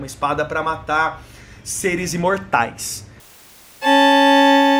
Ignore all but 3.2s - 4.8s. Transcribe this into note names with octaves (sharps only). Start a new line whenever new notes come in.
C#4 A5